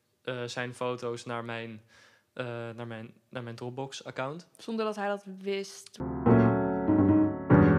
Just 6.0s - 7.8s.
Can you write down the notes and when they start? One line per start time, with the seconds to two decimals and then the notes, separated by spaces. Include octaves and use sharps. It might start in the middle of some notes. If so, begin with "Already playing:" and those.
Already playing: D2 C3 F3
6.26 A#2 F#3 A3 C#4
6.88 G#2
6.98 G2
7.08 G#2
7.50 E2 G2 B2 G#3 C#4